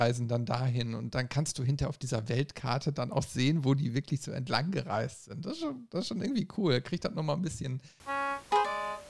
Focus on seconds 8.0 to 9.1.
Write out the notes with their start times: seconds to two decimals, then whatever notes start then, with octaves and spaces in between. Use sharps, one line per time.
8.07 C#4
8.52 G#4 B4 C5
8.64 G#3 D5